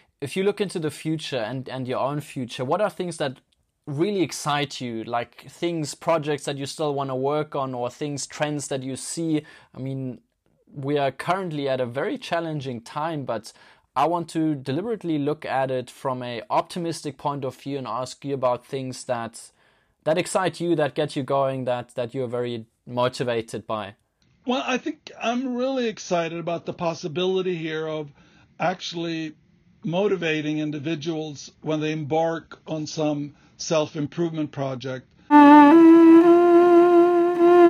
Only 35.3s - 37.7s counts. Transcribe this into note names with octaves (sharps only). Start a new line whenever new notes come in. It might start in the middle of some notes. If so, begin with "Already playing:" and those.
Already playing: D4
E4
F4
F4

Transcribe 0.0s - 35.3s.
if you look into the future and, and your own future, what are things that really excite you like things projects that you still want to work on or things trends that you see i mean we are currently at a very challenging time, but I want to deliberately look at it from a optimistic point of view and ask you about things that that excite you, that get you going, that that you're very motivated by. Well, I think I'm really excited about the possibility here of actually motivating individuals when they embark on some self improvement project